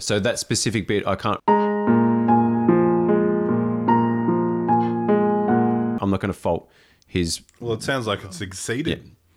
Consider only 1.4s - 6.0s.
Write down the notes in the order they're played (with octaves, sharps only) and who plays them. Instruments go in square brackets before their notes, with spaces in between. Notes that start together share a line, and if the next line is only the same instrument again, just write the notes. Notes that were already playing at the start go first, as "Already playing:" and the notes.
[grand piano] G#3 A#5
A#2
A#2 G#5
F3
G#3
A#2
A#2 A#5
F3
A#2 G#5
G#3
A#2 F#5